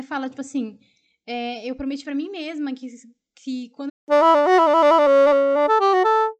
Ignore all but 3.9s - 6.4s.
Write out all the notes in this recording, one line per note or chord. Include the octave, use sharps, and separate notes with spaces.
D4
E4
D4
F#4
E4
D4
E4
D4
E4
D4
C#4
D4
C#4
D4
A4
G4
F#4
A4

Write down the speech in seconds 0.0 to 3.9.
fala, tipo assim, é, eu prometi para mim mesma que que quando